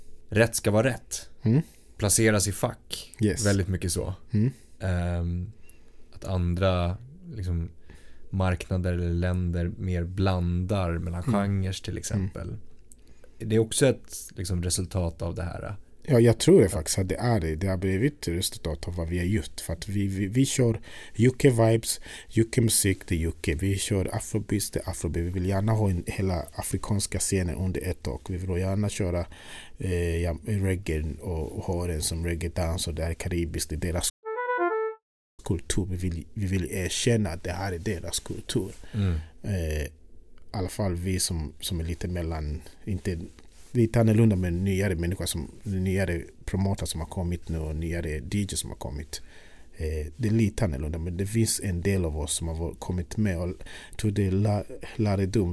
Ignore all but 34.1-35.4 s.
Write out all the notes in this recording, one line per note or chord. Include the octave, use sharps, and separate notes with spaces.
A4
B4
B4
F4
A4